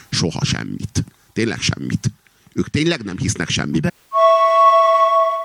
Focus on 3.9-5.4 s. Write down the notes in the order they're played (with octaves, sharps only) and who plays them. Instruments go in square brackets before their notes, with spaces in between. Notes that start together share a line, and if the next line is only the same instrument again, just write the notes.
[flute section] E5 C#6